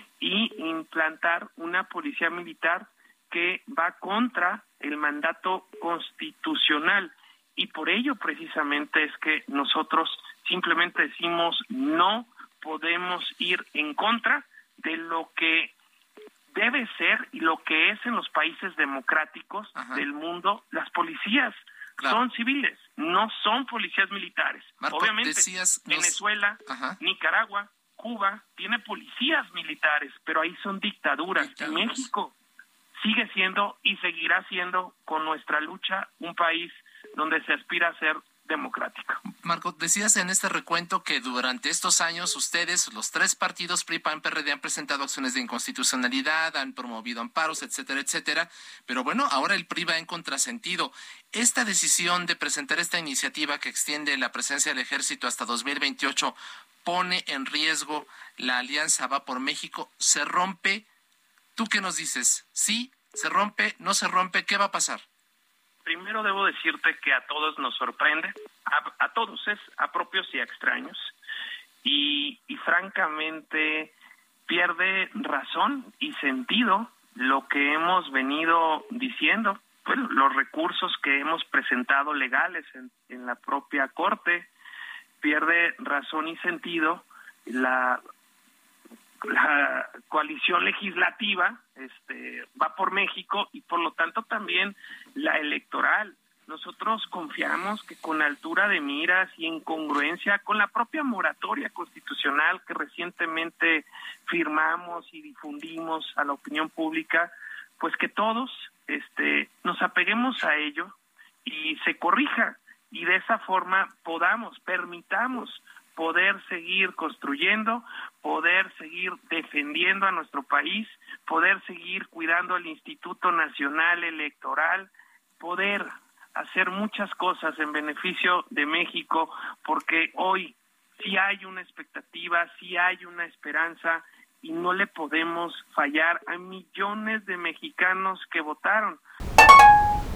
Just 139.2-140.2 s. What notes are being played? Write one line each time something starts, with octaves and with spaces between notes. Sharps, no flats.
A5
C#6
G#5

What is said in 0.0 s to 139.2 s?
y implantar una policía militar que va contra el mandato constitucional y por ello precisamente es que nosotros simplemente decimos no podemos ir en contra de lo que debe ser y lo que es en los países democráticos Ajá. del mundo las policías Claro. son civiles no son policías militares Marco, obviamente decías, Venezuela. Nicaragua Cuba tiene policías militares pero ahí son dictaduras, y México sigue siendo y seguirá siendo con nuestra lucha un país donde se aspira a ser democrático. Marco, decías en este recuento que durante estos años ustedes, los tres partidos PRI, PAN, PRD, han presentado acciones de inconstitucionalidad, han promovido amparos, etcétera, etcétera. Pero bueno, ahora el PRI va en contrasentido. Esta decisión de presentar esta iniciativa que extiende la presencia del ejército hasta 2028 pone en riesgo la alianza Va por México, se rompe. ¿Tú qué nos dices? ¿Sí? ¿Se rompe? ¿No se rompe? ¿Qué va a pasar? Primero debo decirte que a todos nos sorprende, a, todos es a propios y a extraños, y, francamente pierde razón y sentido lo que hemos venido diciendo, bueno, los recursos que hemos presentado legales en, en la propia Corte, pierde razón y sentido la la coalición legislativa este va por México y por lo tanto también la electoral. Nosotros confiamos que con altura de miras y en congruencia con la propia moratoria constitucional que recientemente firmamos y difundimos a la opinión pública, pues que todos este nos apeguemos a ello y se corrija y de esa forma podamos, permitamos poder seguir construyendo, poder seguir defendiendo a nuestro país, poder seguir cuidando al Instituto Nacional Electoral, poder hacer muchas cosas en beneficio de México, porque hoy sí hay una expectativa, sí hay una esperanza y no le podemos fallar a millones de mexicanos que votaron